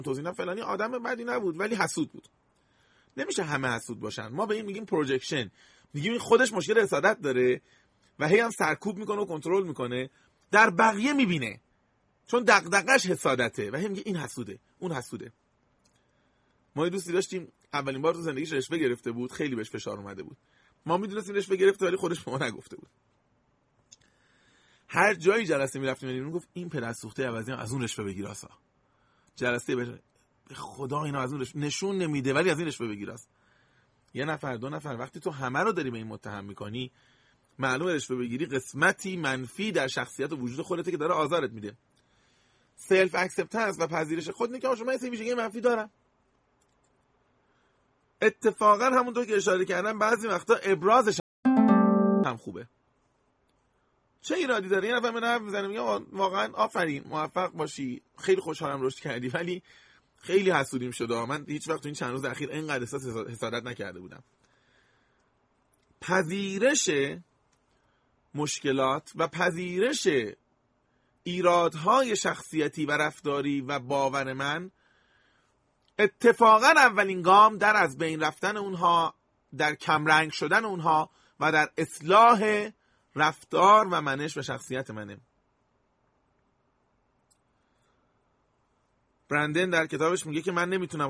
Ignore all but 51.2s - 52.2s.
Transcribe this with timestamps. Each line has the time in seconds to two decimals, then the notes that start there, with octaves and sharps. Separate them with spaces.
51.45 C4
51.57 A3
51.68 G3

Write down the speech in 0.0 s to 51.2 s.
توضیح فلانی آدم بدی نبود ولی حسود بود. نمیشه همه حسود باشن. ما به این میگیم پروجکشن میگیم این خودش مشکل حسادت داره و هی هم سرکوب می‌کنه و کنترل می‌کنه. در بقیه می‌بینه. چون دغدغش حسادته و هی میگه این حسوده اون حسوده. ما یه دوستی داشتیم اولین بار تو زندگیش رشوه گرفته بود خیلی بهش فشار اومده بود. ما می‌دونستیم رشوه گرفته ولی خودش به ما نگفته بود. هر جایی جلسه می‌رفتیم میریم گفت این پدر سوخته عوضی از اون رشوه بگیر آسا. جلسه به خدا اینا از اون نشون نمیده ولی از این رشوه بگیر یه نفر دو نفر وقتی تو همه رو داری به این متهم می‌کنی معلومه رشوه بگیری قسمتی منفی در شخصیت و وجود خودته که داره آزارت میده. self acceptance و پذیرش خود نه که شما یه منفی دارم اتفاقا همونطور که اشاره کردم بعضی وقتا ابرازش